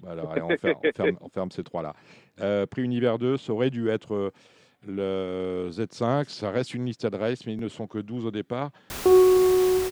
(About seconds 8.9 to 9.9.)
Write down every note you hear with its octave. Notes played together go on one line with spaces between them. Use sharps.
F#4